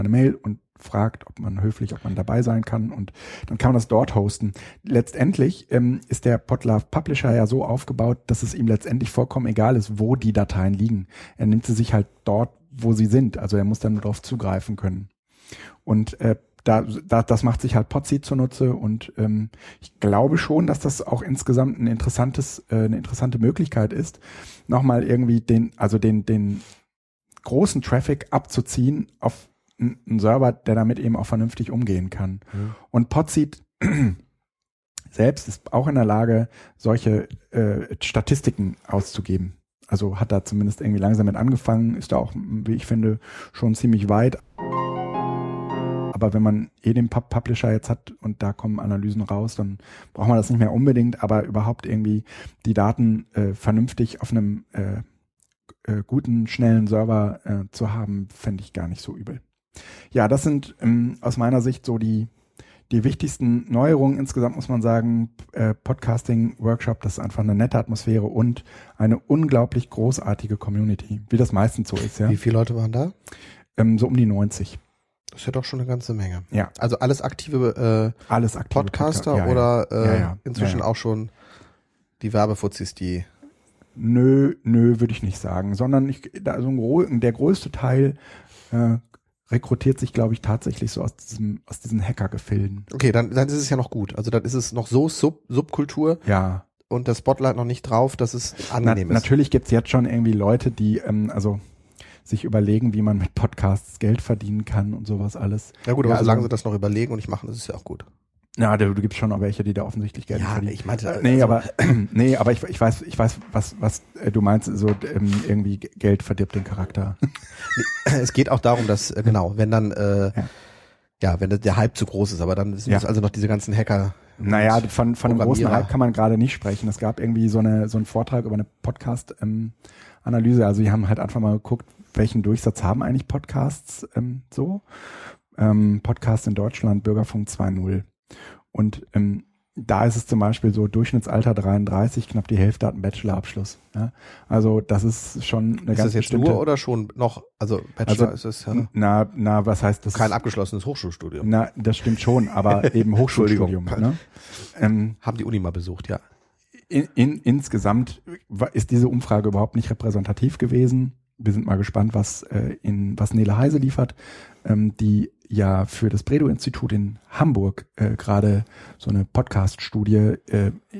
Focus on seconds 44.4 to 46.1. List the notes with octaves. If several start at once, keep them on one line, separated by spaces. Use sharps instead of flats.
C3 F3 G#3 A#5
C6
A#5
F#5
C3 F3 G#3 G#5
C3 F3 G#3 A#5